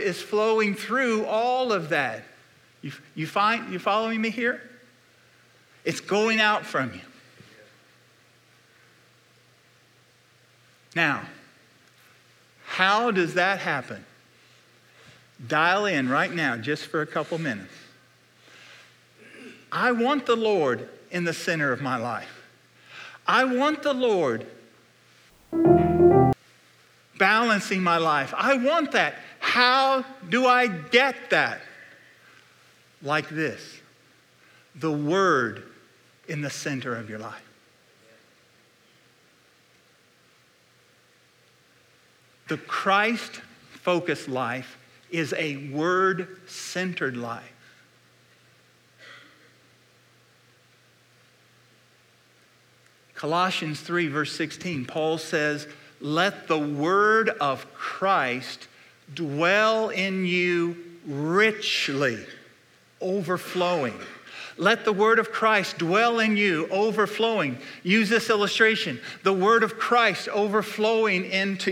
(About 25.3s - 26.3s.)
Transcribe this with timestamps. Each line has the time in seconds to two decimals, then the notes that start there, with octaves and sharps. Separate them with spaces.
25.53 E4
25.65 E1 F4
25.99 F4
26.10 C3 F3 G4